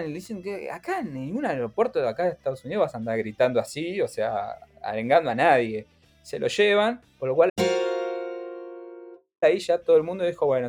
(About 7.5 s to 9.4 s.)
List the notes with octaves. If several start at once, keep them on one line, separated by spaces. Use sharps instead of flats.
F4 F#4 A#4 C5 F5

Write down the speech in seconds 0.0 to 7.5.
y le dicen que acá en ningún aeropuerto de acá de Estados Unidos vas a andar gritando así, o sea, arengando a nadie. Se lo llevan, por lo cual